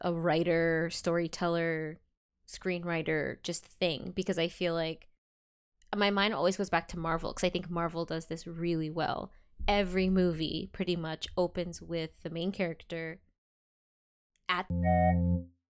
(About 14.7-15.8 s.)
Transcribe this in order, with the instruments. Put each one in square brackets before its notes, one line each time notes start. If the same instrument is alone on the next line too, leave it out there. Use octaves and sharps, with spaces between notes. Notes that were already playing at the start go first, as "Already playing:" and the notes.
Already playing: [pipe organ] F2 F3
D#5 F#5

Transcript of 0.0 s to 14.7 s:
a writer storyteller screenwriter just thing because i feel like my mind always goes back to marvel because i think marvel does this really well every movie pretty much opens with the main character at